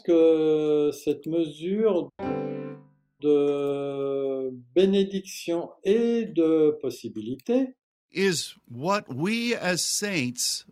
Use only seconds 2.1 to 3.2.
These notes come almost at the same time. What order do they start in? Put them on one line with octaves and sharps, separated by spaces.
G3 C4 D3 B3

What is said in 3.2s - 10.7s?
de bénédiction et de possibilité, is what we as saints